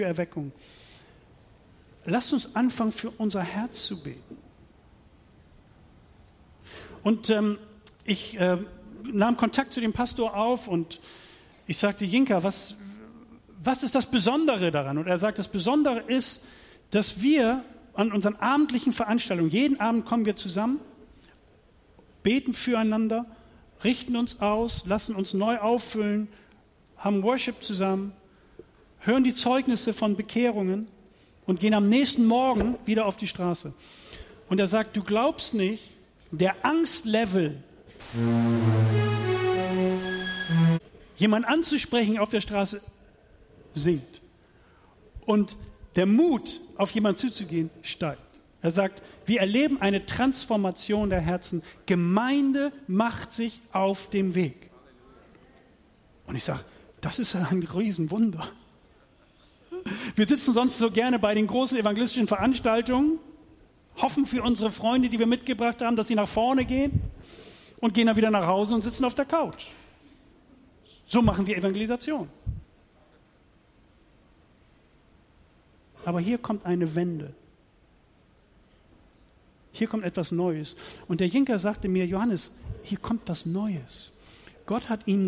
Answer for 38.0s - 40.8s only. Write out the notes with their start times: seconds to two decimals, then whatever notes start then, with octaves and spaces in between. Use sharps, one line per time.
38.12 A#2
38.53 A2
38.87 G#4
39.20 F#4
39.52 F#3
40.00 G#6
40.47 E3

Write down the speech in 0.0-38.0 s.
Erweckung. Lasst uns anfangen, für unser Herz zu beten. Und ähm, ich äh, nahm Kontakt zu dem Pastor auf und ich sagte, Jinka, was, was ist das Besondere daran? Und er sagt, das Besondere ist, dass wir an unseren abendlichen Veranstaltungen, jeden Abend kommen wir zusammen, beten füreinander, richten uns aus, lassen uns neu auffüllen, haben Worship zusammen, hören die Zeugnisse von Bekehrungen und gehen am nächsten Morgen wieder auf die Straße. Und er sagt, du glaubst nicht, der Angstlevel,